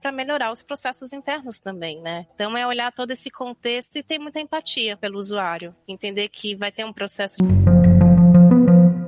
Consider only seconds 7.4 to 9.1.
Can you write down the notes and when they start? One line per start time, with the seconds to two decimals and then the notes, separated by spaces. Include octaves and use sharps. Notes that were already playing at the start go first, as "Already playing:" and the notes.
Already playing: F#3
7.49 F#1
7.67 F3
7.84 F#1
8.01 F3
8.17 F3
8.34 F3
8.51 B3
8.68 F3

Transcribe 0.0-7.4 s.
para melhorar os processos internos também, né? Então é olhar todo esse contexto e ter muita empatia pelo usuário, entender que vai ter um processo